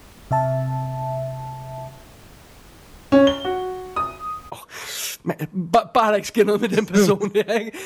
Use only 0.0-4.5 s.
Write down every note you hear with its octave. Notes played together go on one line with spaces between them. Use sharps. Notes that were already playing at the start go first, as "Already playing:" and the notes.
C3 E5 A5
C#4
G7
F#4
D#6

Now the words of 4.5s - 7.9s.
oh, man, bare, bare der ikke sker noget med den person der, ikke?